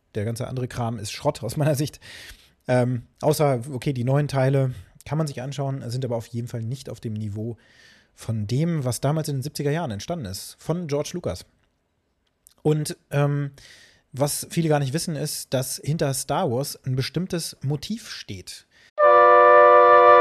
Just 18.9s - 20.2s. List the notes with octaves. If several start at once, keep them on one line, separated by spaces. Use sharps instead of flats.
F4 B4 D5